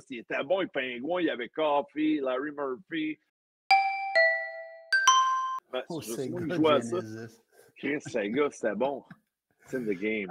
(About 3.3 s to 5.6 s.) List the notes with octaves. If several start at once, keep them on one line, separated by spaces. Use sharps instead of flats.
G5
E5
G6
C6